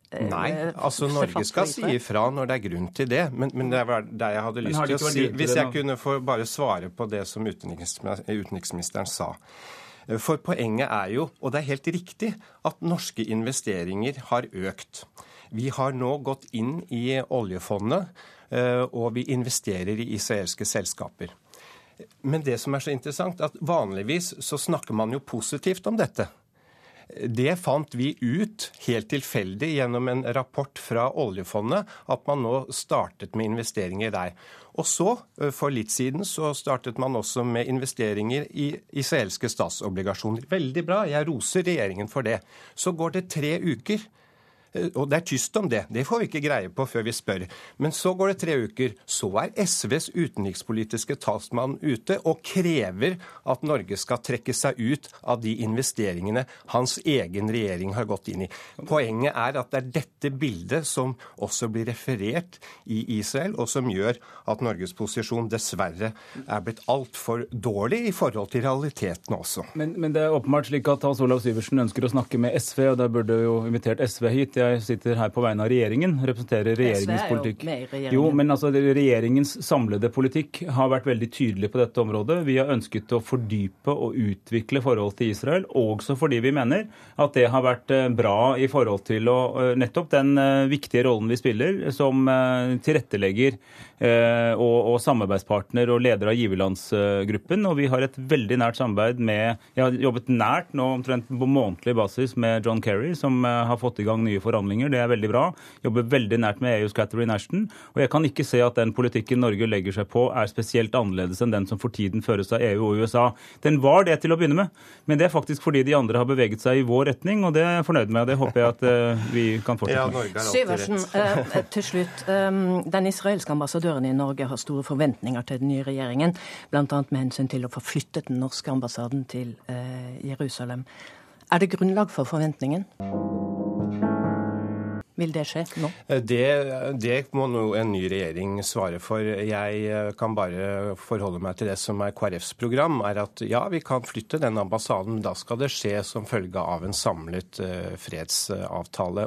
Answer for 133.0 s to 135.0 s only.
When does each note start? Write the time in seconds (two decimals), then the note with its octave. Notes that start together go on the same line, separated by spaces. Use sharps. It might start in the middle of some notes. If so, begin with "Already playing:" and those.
Already playing: G2
133.12 E3 G#3 C4 D#4
133.34 G2
133.57 E3 G#3 C4 D#4
133.79 G#2
134.01 E3 A3 C#4
134.24 G#2